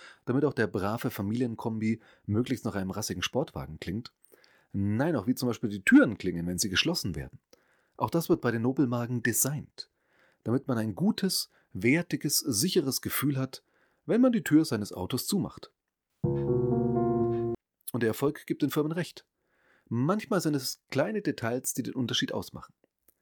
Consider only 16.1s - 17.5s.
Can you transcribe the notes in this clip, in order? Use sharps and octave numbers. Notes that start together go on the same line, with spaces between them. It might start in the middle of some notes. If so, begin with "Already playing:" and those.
C#2
B2
A#3
F4
A#2